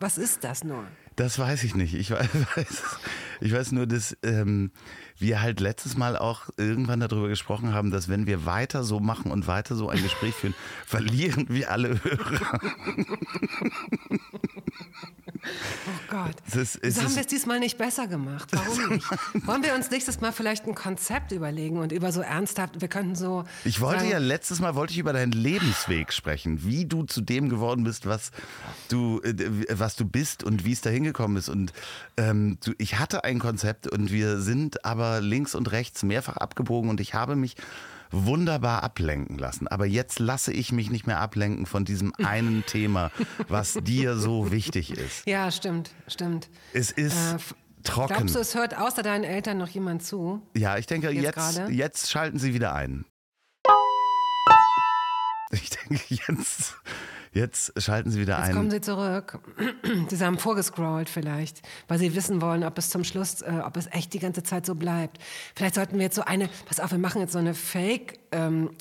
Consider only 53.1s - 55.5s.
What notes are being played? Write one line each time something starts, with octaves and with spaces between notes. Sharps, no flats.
G#4 C5 B5
A5 E6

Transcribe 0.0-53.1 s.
Was ist das nur? Das weiß ich nicht. Ich weiß, ich weiß nur, dass ähm, wir halt letztes Mal auch irgendwann darüber gesprochen haben, dass wenn wir weiter so machen und weiter so ein Gespräch führen, verlieren wir alle Hörer. Oh Gott. Es ist- Wieso haben wir es diesmal nicht besser gemacht? Warum nicht? Wollen wir uns nächstes Mal vielleicht ein Konzept überlegen und über so ernsthaft, wir könnten so. Ich wollte sagen, ja letztes Mal wollte ich über deinen Lebensweg sprechen, wie du zu dem geworden bist, was du äh, was du bist und wie es dahin gekommen ist. Und ähm, du, ich hatte ein Konzept und wir sind aber links und rechts mehrfach abgebogen und ich habe mich wunderbar ablenken lassen. Aber jetzt lasse ich mich nicht mehr ablenken von diesem einen Thema, was dir so wichtig ist. Ja, stimmt, stimmt. Es ist Äh, trocken. Glaubst du, es hört außer deinen Eltern noch jemand zu? Ja, ich denke, Jetzt jetzt, jetzt, schalten Sie wieder ein.